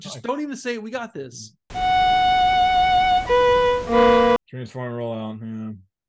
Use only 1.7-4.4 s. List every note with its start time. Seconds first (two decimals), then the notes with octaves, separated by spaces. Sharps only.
1.80 F#5
3.28 B4
3.89 A#3 B4